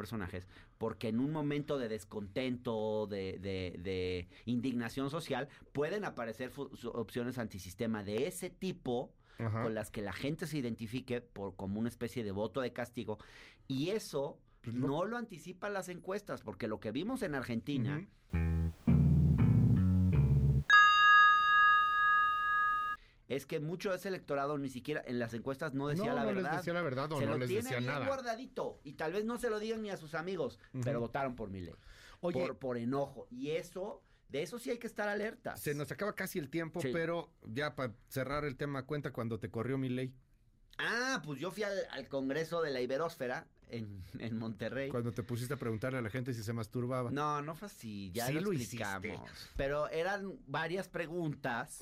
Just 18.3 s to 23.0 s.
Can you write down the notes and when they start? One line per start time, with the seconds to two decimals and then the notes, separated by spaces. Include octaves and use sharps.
18.33 E2
18.87 D#2 C#3 F3 A#3
19.38 B1 A2 D#3 B3
19.76 F#2
20.12 C#2 B2 D3
20.70 D#6 G#6